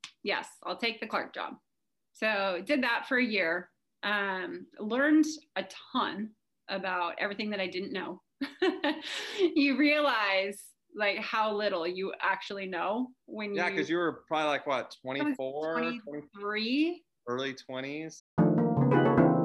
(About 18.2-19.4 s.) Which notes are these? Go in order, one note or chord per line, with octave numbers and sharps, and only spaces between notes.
D#3 F3 A3 D4
A#3
C#3 B3
D#4 F4 G4 G#4 B4
A#3 A4 C#5
E3 A#3 C4 D4 E4 F4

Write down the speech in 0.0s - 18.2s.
yes, I'll take the Clark job. So did that for a year. Um, learned a ton about everything that I didn't know. you realize like how little you actually know when Yeah, you because you were probably like what, 24, 23 early 20s?